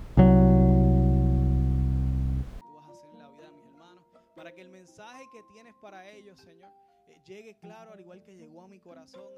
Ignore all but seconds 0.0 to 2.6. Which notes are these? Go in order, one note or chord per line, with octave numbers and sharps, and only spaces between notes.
C2 F#3